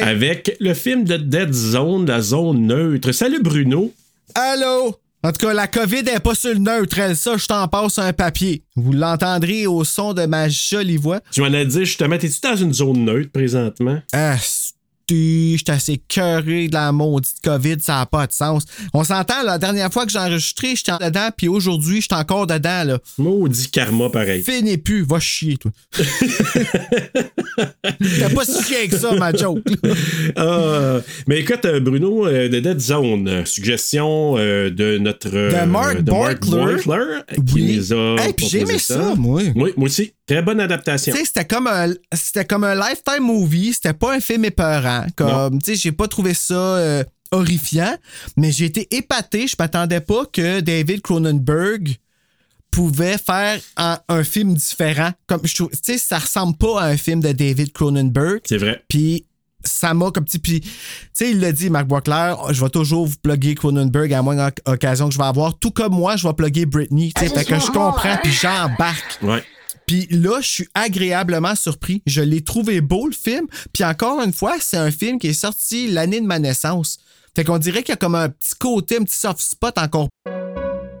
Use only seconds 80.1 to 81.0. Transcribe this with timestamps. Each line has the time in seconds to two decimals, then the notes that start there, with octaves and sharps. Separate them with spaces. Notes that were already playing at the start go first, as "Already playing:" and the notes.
80.26 F#3 B4 C#5
80.56 C2 B4 C#5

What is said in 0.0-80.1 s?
Avec le film de Dead Zone, la zone neutre. Salut Bruno. Allô? En tout cas, la COVID est pas sur le neutre, elle, ça, je t'en passe un papier. Vous l'entendrez au son de ma jolie voix. Tu m'en as dit justement, t'es-tu dans une zone neutre présentement? Ah, sti, j'étais assez cœuré de la maudite COVID, ça n'a pas de sens. On s'entend, la dernière fois que j'ai enregistré, j'étais dedans, puis aujourd'hui, j'étais encore dedans, là. Maudit karma pareil. Finis plus, va chier, toi. T'as pas si chier que ça, ma joke. Ah, mais écoute, euh, Bruno, euh, de Dead Zone, euh, suggestion euh, de notre. De Mark Borkler. Borkler, qui Oui. a. Hey, j'ai aimé ça, moi. Oui, moi aussi. Très bonne adaptation. Tu sais, c'était comme un c'était comme un lifetime movie, c'était pas un film épeurant. Comme tu sais, j'ai pas trouvé ça euh, horrifiant, mais j'ai été épaté, je m'attendais pas que David Cronenberg pouvait faire un, un film différent. Comme je trouve, tu sais, ça ressemble pas à un film de David Cronenberg. C'est vrai. Puis ça m'a comme petit. Puis, tu sais, il l'a dit, Mark Boisclair, je vais toujours vous plugger Cronenberg à moins occasion que je vais avoir. Tout comme moi, je vais plugger Britney. Tu sais, fait que je comprends, puis j'embarque. Ouais. Puis là, je suis agréablement surpris. Je l'ai trouvé beau, le film. Puis encore une fois, c'est un film qui est sorti l'année de ma naissance. Fait qu'on dirait qu'il y a comme un petit côté, un petit soft spot encore